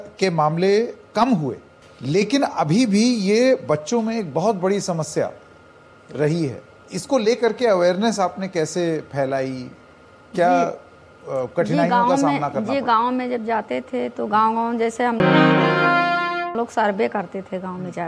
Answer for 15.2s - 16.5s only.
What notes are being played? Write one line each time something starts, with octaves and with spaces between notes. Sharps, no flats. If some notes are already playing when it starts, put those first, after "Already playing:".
Already playing: D#3 F#3 C4
D#4
F4